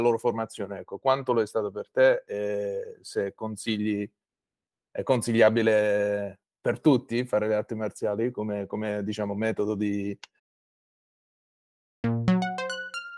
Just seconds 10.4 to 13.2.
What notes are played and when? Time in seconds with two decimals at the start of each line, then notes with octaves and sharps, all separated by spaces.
12.04 A#2
12.28 F#3
12.42 F#5
12.58 C5
12.70 F#6
12.94 F6